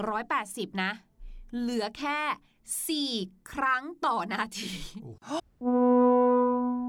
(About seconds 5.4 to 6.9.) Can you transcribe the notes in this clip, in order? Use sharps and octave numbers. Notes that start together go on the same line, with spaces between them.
B3